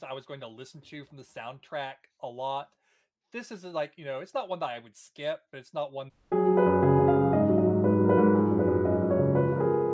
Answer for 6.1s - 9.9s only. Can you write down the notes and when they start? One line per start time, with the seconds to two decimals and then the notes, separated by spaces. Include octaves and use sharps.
6.32 F#3 G#4
6.48 F#3
6.57 B4
6.66 F#2
6.83 C#3 G#4
6.99 C#3
7.08 F5
7.16 F#3
7.33 G#2 D#5
7.49 F#3
7.58 D#5
7.67 G#2
7.84 G#2 B4
8.00 F#3 A#4
8.09 B4
8.17 G#2
8.34 F3 G#4
8.51 F#2
8.59 B4
8.67 F#2
8.85 F#2 D#5
9.02 F#2
9.10 C#5
9.18 C#3
9.35 F3 B4
9.52 F3 A#4
9.60 G#4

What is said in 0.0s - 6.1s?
I was going to listen to from the soundtrack a lot, this is like you know it's not one that I would skip, but it's not one